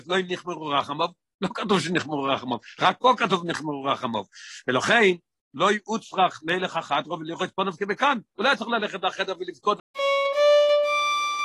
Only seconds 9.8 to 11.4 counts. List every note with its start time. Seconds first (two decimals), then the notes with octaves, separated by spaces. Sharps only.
9.97 C#5
10.34 D5
10.85 D6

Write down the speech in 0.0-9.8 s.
לא נחמרו רחמוב, לא כתוב שנחמרו רחמוב, רק פה כתוב נחמרו רחמוב. ולכן, לא יוצרח לילך רוב ולרחוץ פונוב כבכאן, הוא לא צריך ללכת לחדר ולבכות